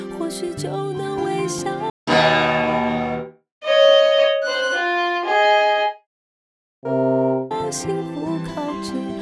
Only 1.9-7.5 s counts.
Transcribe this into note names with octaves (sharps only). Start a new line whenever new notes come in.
D#2 B2 D#3
C#5 D#5
C5 F#6
F4
G#4 D#5
C3 A#4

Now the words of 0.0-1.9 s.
或许就能微笑，